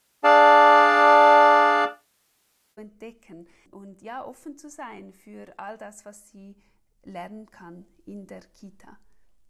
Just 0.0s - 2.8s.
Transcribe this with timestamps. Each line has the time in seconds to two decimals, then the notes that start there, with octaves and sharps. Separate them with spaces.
0.24 D4 G#4 D5 F5 A5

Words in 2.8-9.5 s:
entdecken und ja, offen zu sein für all das, was sie lernen kann in der Kita.